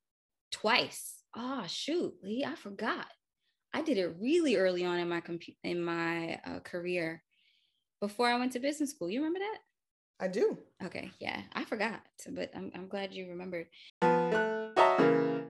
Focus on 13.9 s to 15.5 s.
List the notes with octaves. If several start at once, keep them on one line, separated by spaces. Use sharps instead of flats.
F3 B3
A3 F#6
F#4 C#5 D#5 E5 A5 A#5
C#3 E3 A#3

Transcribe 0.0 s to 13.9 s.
twice. Oh shoot lee i forgot. I did it really early on in my compu- in my uh, career before I went to business school. You remember that? I do. Okay, yeah, I forgot, but I'm I'm glad you remembered